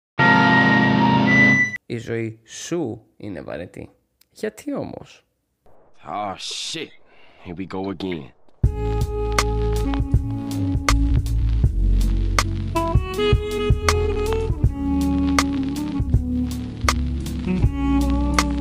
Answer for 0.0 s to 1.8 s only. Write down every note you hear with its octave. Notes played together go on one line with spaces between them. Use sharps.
G#2 C3 F3 A#4 A#6
A#5
B6